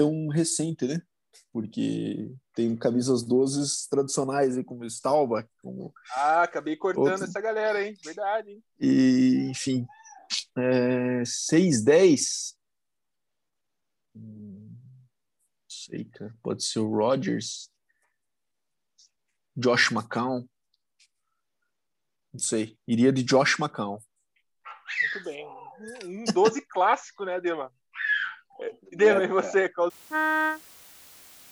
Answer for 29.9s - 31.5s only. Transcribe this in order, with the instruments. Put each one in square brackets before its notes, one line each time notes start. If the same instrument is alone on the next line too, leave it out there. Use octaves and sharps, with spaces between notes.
[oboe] D#4